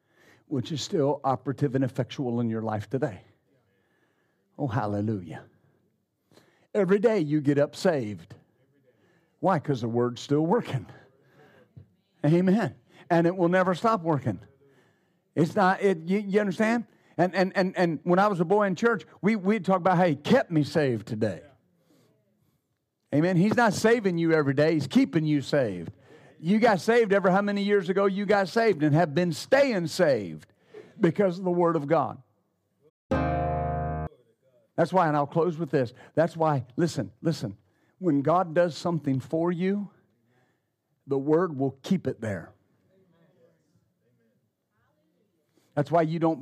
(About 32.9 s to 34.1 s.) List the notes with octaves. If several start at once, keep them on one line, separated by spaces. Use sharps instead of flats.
D#2 C3 C4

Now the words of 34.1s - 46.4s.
That's why, and I'll close with this. That's why, listen, listen. When God does something for you, the Word will keep it there. That's why you don't